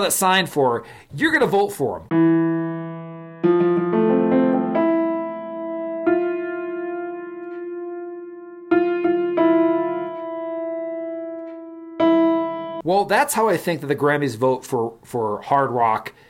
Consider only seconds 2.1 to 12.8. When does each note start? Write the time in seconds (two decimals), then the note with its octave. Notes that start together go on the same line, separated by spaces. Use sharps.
2.11 E3
3.44 F3
3.60 F3
3.77 F3
3.93 A3
4.10 C4
4.31 C4
4.53 C4
4.75 E4
6.07 F4
8.71 F4
9.04 F4
9.37 E4
12.00 E4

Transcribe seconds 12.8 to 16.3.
Well, that's how I think that the Grammys vote for for hard rock